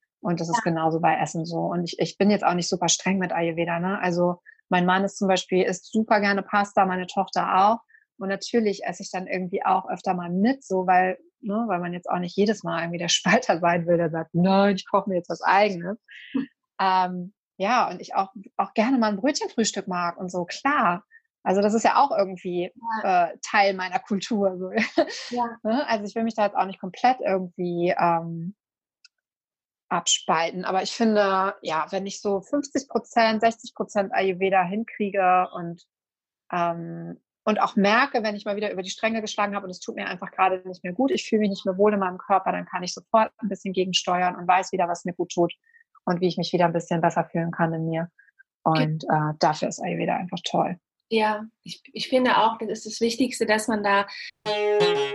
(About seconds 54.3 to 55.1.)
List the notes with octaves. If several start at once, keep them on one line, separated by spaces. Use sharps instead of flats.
G#3
F3
C#3